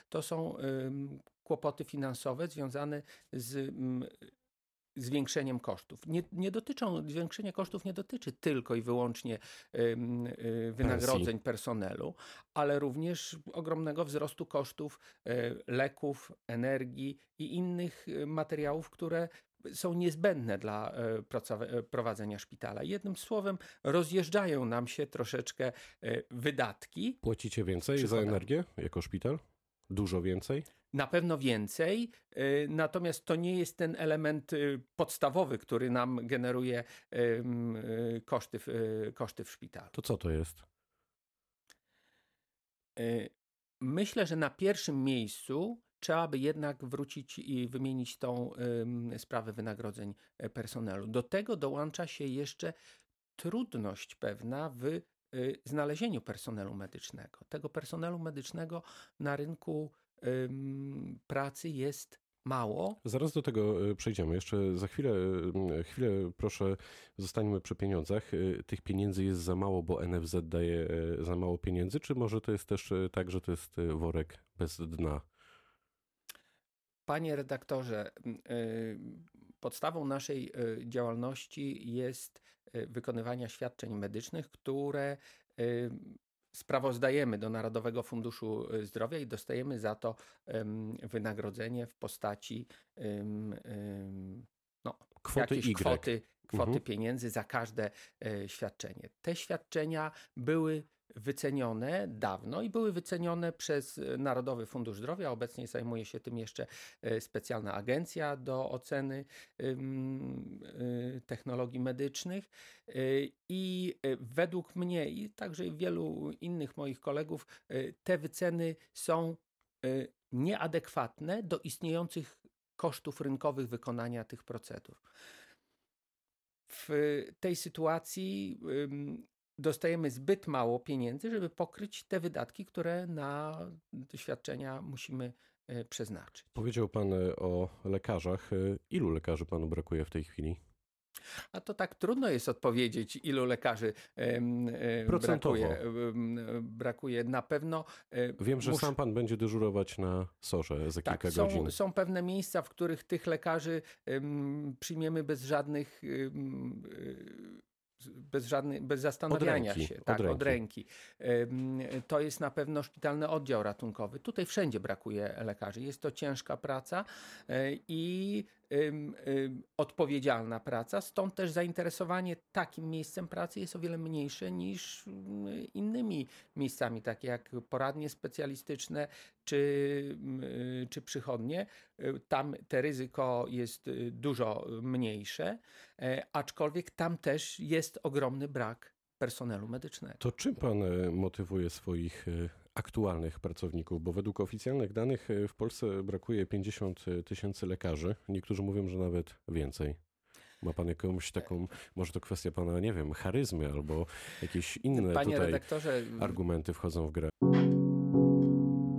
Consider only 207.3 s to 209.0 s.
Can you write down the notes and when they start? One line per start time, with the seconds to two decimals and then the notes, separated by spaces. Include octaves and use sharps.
207.42 C#3 F#3 B3
208.13 C#3 F#3 B3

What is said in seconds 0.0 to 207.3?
To są kłopoty finansowe związane z zwiększeniem kosztów. Nie, nie dotyczą, zwiększenie kosztów nie dotyczy tylko i wyłącznie y, wynagrodzeń Pensji. personelu, ale również ogromnego wzrostu kosztów y, leków, energii i innych materiałów, które są niezbędne dla prowadzenia szpitala. Jednym słowem, rozjeżdżają nam się troszeczkę wydatki. Płacicie więcej za energię jako szpital? Dużo więcej? Na pewno więcej, y, natomiast to nie jest ten element y, podstawowy, który nam generuje y, koszty, koszty w szpitalu. To co to jest? Myślę, że na pierwszym miejscu trzeba by jednak wrócić i wymienić tą sprawę wynagrodzeń personelu. Do tego dołącza się jeszcze trudność pewna w znalezieniu personelu medycznego. Tego personelu medycznego na rynku pracy jest mało. Zaraz do tego przejdziemy. Jeszcze za chwilę, chwilę proszę, zostańmy przy pieniądzach. Tych pieniędzy jest za mało, bo NFZ daje za mało pieniędzy, czy może to jest też tak, że to jest worek bez dna? Panie redaktorze, podstawą naszej działalności jest wykonywania świadczeń medycznych, które sprawozdajemy do Narodowego Funduszu y, Zdrowia i dostajemy za to wynagrodzenie w postaci no, y. kwoty, kwoty mhm. pieniędzy za każde e, świadczenie. Te świadczenia były wycenione dawno i były wycenione przez Narodowy Fundusz Zdrowia. Obecnie zajmuje się tym jeszcze e, specjalna agencja do oceny e, technologii medycznych. E, I według mnie i także wielu innych moich kolegów, te wyceny są nieadekwatne do istniejących kosztów rynkowych wykonania tych procedur. W tej sytuacji dostajemy zbyt mało pieniędzy, żeby pokryć te wydatki, które na świadczenia musimy e, przeznaczyć. Powiedział Pan e, o lekarzach. E, ilu lekarzy Panu brakuje w tej chwili? A to tak trudno jest odpowiedzieć, ilu lekarzy brakuje. brakuje. Na pewno. Wiem, że sam pan będzie dyżurować na sorze za tak, kilka są, godzin. Są pewne miejsca, w których tych lekarzy przyjmiemy bez żadnych bez, żadnej, bez zastanawiania od się, tak, od ręki. od ręki. To jest na pewno szpitalny oddział ratunkowy. Tutaj wszędzie brakuje lekarzy. Jest to ciężka praca e, i odpowiedzialna praca, stąd też zainteresowanie takim miejscem pracy jest o wiele mniejsze niż innymi miejscami, takie jak poradnie specjalistyczne czy, czy przychodnie. Tam te ryzyko jest dużo mniejsze, e, aczkolwiek tam też jest ogromny brak personelu medycznego. To czym pan e, motywuje swoich e, aktualnych pracowników? Bo według oficjalnych danych e, w Polsce brakuje 50 tysięcy lekarzy. Niektórzy mówią, że nawet więcej. Ma pan jakąś taką, może to kwestia pana, nie wiem, charyzmy albo jakieś inne Panie tutaj redaktorze, argumenty wchodzą w grę?